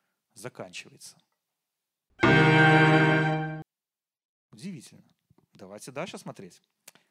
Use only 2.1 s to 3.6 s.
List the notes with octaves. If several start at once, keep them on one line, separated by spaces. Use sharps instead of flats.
C2 D#3 G5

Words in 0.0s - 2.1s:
заканчивается.